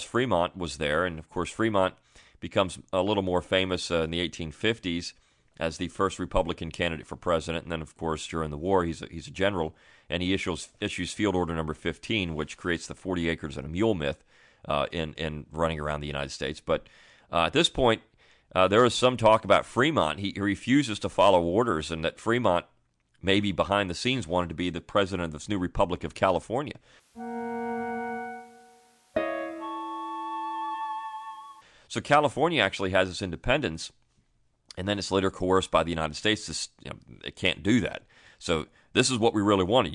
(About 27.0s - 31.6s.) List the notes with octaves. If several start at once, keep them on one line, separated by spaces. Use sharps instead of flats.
A#3 F#5
E4 C#5 D#5 F5
A5 C#6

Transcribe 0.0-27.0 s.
Fremont was there, and of course, Fremont becomes a little more famous uh, in the 1850s as the first Republican candidate for president. And then, of course, during the war, he's a, he's a general, and he issues issues Field Order Number 15, which creates the 40 acres and a mule myth uh, in in running around the United States. But uh, at this point, uh, there is some talk about Fremont. He, he, refuses to follow orders, and that Fremont, maybe behind the scenes, wanted to be the president of this new Republic of California.